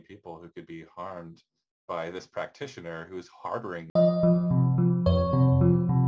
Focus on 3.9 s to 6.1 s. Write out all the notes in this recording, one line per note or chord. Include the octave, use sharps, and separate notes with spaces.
F3 D#5
F3
C3
F3
F2 C#5
C3
F3
C3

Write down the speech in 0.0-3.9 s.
people who could be harmed by this practitioner who's harboring